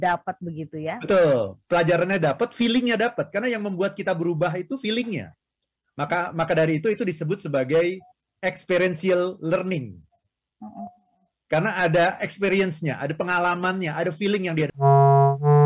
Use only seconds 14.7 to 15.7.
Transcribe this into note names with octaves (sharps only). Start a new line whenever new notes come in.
C#3
D3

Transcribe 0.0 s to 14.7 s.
dapat begitu ya. Betul. Pelajarannya dapat, feelingnya dapat. Karena yang membuat kita berubah itu feelingnya. Maka maka dari itu itu disebut sebagai experiential learning. Karena ada experience-nya, ada pengalamannya, ada feeling yang dia